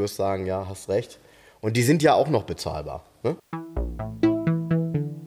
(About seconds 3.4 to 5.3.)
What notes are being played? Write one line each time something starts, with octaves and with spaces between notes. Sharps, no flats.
E3
A#1
A2
A2 E4
E3
E3
D3